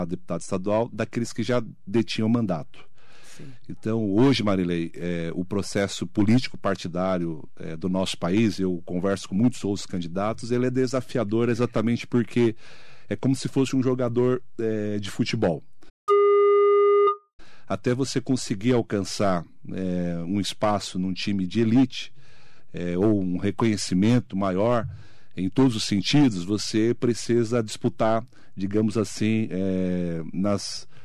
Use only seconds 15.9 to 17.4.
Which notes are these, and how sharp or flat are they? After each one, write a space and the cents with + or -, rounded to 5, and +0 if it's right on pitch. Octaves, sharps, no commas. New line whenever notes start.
G#4 -35